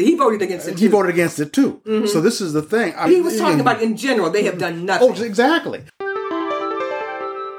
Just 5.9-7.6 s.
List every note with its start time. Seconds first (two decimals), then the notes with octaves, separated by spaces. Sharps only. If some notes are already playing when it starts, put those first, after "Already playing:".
6.00 G4
6.06 G6
6.14 A4 E6
6.23 D6
6.30 E4 C6
6.40 G4
6.46 D5 D6
6.61 G4 E6
6.71 A4
6.76 C5 D6
6.91 D5 A5
7.01 A4
7.06 G5
7.21 G4 E6
7.35 E6